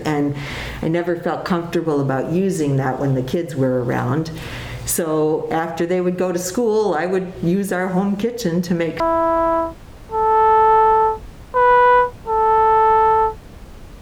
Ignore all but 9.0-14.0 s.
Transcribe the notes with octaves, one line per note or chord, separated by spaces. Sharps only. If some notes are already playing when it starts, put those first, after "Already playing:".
Already playing: E4
A4
B4
A4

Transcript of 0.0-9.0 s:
And I never felt comfortable about using that when the kids were around. So after they would go to school, I would use our home kitchen to make